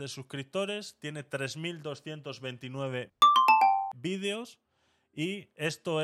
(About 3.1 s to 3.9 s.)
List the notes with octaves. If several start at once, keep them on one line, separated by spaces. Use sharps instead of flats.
D6
C6
A5
G5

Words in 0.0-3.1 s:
de suscriptores. Tiene 3.229